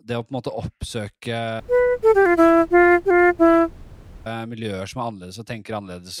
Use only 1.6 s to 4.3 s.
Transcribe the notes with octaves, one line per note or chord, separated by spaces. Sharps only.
B4
A4
G4
F4
E4
F4
G4
F4
E4